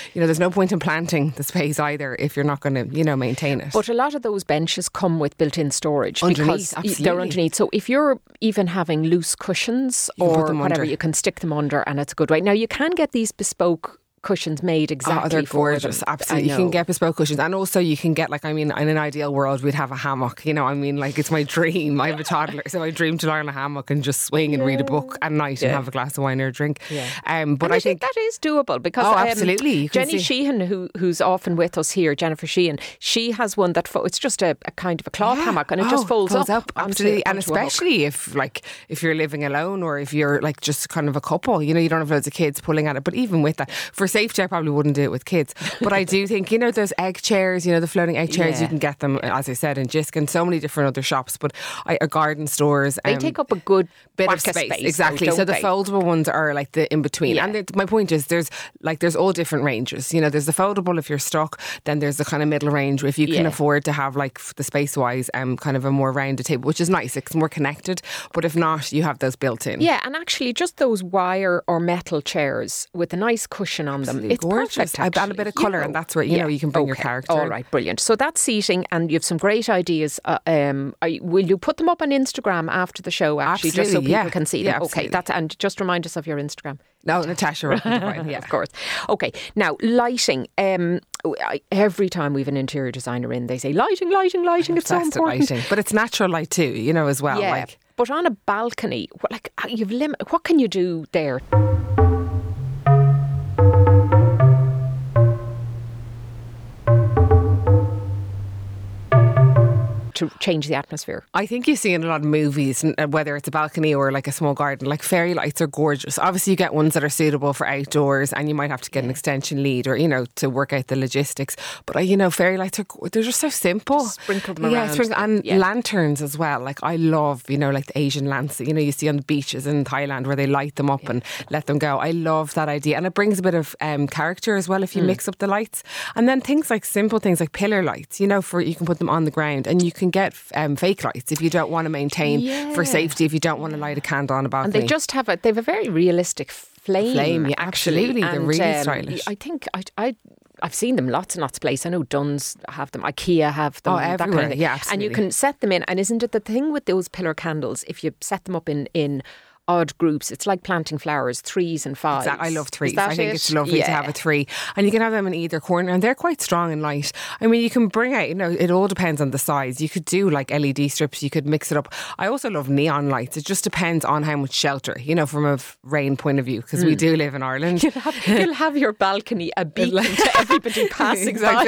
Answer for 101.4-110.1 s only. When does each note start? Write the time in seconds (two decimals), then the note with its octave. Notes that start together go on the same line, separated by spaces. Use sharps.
101.53 G#2
101.72 F2
101.86 G2
101.98 F2
102.29 G2
102.43 G#2
102.58 C3
102.72 C#3
102.86 C#3
103.34 F2
103.45 G2
103.58 G2
103.73 G2
103.87 G2
104.02 G#2
104.12 G#2
104.21 A#2
104.40 C3
105.16 A#2
106.87 A#2
107.03 G#2
107.17 F2
107.31 F2
107.46 G2
107.67 G2
107.74 G#2
108.02 G2
109.12 C3
109.17 A#2
109.37 C3
109.56 A#2
109.74 G#2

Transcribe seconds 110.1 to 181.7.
to change the atmosphere? I think you see in a lot of movies, uh, whether it's a balcony or like a small garden, like fairy lights are gorgeous. Obviously, you get ones that are suitable for outdoors, and you might have to get an extension lead or you know to work out the logistics. But uh, you know, fairy lights are they're just so simple. Just sprinkle them yeah, around. sprinkle, and Yeah. lanterns as well. Like I love, you know, like the Asian lamps you know you see on the beaches in Thailand where they light them up and let them go. I love that idea, and it brings a bit of um, character as well if you Mm. mix up the lights. And then things like simple things like pillar lights, you know, for you can put them on the ground, and you can get um, fake lights if you don't want to maintain for safety. If you don't want to light a candle on a balcony, And they just have a they have a very realistic flame. Flame, yeah, actually. absolutely. They're really um, stylish. I think I. I I've seen them lots and lots of places. I know Dunnes have them, IKEA have them, Oh, that kind everywhere. of thing. Yeah, And you can set them in. And isn't it the thing with those pillar candles? If you set them up in in odd groups, it's like planting flowers, threes and fives. Exact- I love threes. I think it? it's lovely to have a three, and you can have them in either corner, and they're quite strong and light. I mean, you can bring out. You know, it all depends on the size. You could do like LED strips. You could mix it up. I also love neon lights. It just depends on how much shelter. You know, from a rain point of view, because Hmm. we do live in Ireland. You'll have, you'll have your balcony a beacon to everybody passing Exactly.